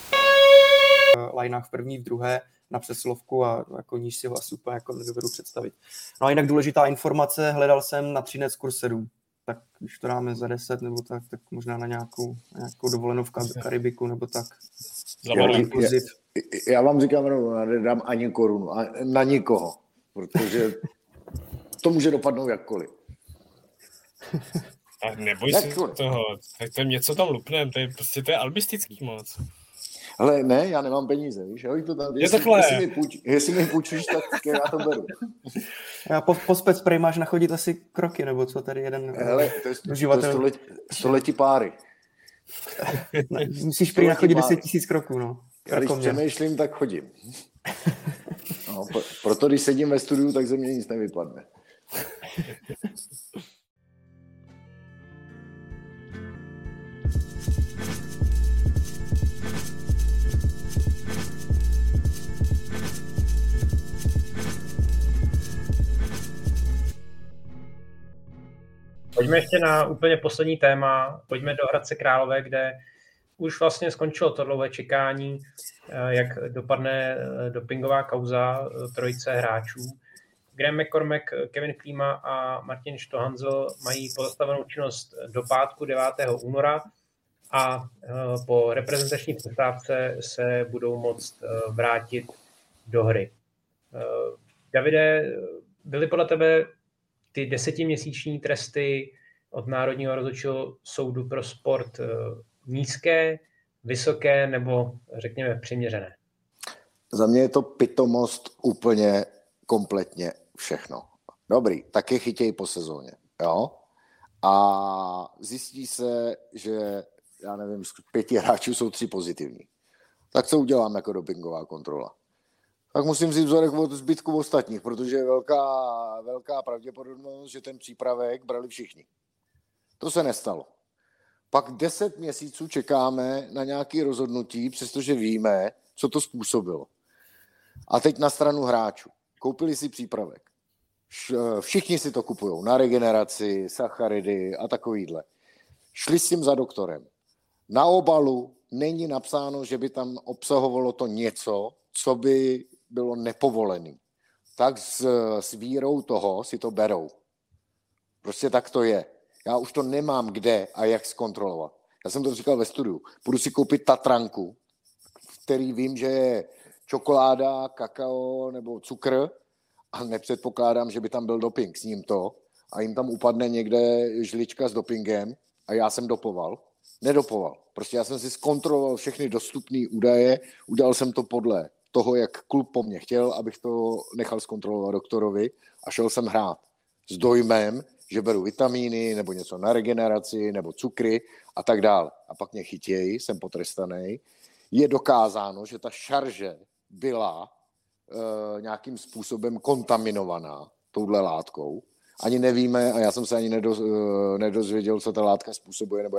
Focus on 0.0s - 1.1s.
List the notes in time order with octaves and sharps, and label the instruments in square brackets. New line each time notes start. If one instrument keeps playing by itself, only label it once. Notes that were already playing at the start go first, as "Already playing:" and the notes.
[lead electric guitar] C#5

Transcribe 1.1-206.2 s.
uh, lineách v první, v druhé na přeslovku a jako níž si ho asi úplně jako nedovedu představit. No a jinak důležitá informace, hledal jsem na Třinec kurz 7, tak když to dáme za 10 nebo tak, tak možná na nějakou, nějakou dovolenou v Karibiku nebo tak. Já, já, já vám říkám, no, nedám ani korunu, na nikoho protože to může dopadnout jakkoliv. A neboj se toho, tak to něco tam lupnem, to je prostě to je albistický moc. Ale ne, já nemám peníze, víš, jo, to tam, je jestli, takhle. Jestli mi, půjč, jestli mi půjčíš, tak já to beru. Já po, po spray máš nachodit asi kroky, nebo co tady jeden Hele, to je, uživatel. To je století, století páry. Musíš prý nachodit 10 tisíc kroků, no. Já když přemýšlím, tak chodím. No, proto když sedím ve studiu, tak ze mě nic nevypadne. Pojďme ještě na úplně poslední téma. Pojďme do Hradce Králové, kde už vlastně skončilo to dlouhé čekání, eh, jak dopadne eh, dopingová kauza eh, trojice hráčů. Graham McCormack, Kevin Klima a Martin Stohanzel mají pozastavenou činnost do pátku 9. února a po reprezentační přestávce se budou moct vrátit do hry. Davide, byly podle tebe ty desetiměsíční tresty od Národního rozhodčího soudu pro sport nízké, vysoké nebo řekněme přiměřené? Za mě je to pitomost úplně kompletně všechno. Dobrý, taky chytěj po sezóně, jo? A zjistí se, že já nevím, z pěti hráčů jsou tři pozitivní. Tak co udělám jako dopingová kontrola? Tak musím vzít vzorek od zbytku ostatních, protože je velká, velká pravděpodobnost, že ten přípravek brali všichni. To se nestalo. Pak deset měsíců čekáme na nějaké rozhodnutí, přestože víme, co to způsobilo. A teď na stranu hráčů. Koupili si přípravek. Všichni si to kupují na regeneraci, sacharidy a takovýhle. Šli s tím za doktorem. Na obalu není napsáno, že by tam obsahovalo to něco, co by bylo nepovolené. Tak s, s vírou toho si to berou. Prostě tak to je. Já už to nemám kde a jak zkontrolovat. Já jsem to říkal ve studiu. Půjdu si koupit Tatranku, který vím, že je čokoláda, kakao nebo cukr a nepředpokládám, že by tam byl doping s ním to a jim tam upadne někde žlička s dopingem a já jsem dopoval. Nedopoval. Prostě já jsem si zkontroloval všechny dostupné údaje, udělal jsem to podle toho, jak klub po mně chtěl, abych to nechal zkontrolovat doktorovi a šel jsem hrát s dojmem, že beru vitamíny nebo něco na regeneraci nebo cukry a tak dále. A pak mě chytějí, jsem potrestaný. Je dokázáno, že ta šarže byla e, nějakým způsobem kontaminovaná touhle látkou. Ani nevíme, a já jsem se ani nedoz, e, nedozvěděl, co ta látka způsobuje nebo